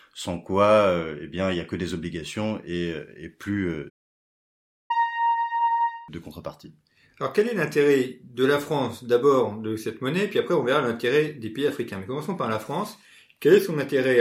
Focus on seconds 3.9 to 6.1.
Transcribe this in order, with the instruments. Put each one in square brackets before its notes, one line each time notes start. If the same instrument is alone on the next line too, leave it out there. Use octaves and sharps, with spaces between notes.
[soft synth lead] A#5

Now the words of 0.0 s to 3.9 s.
sans quoi, euh, eh bien, il y a que des obligations et, et plus euh,